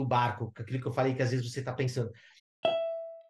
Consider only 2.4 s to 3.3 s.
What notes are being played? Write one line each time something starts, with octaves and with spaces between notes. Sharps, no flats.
E5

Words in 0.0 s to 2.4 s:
barco, aquilo que eu falei que às vezes você está pensando.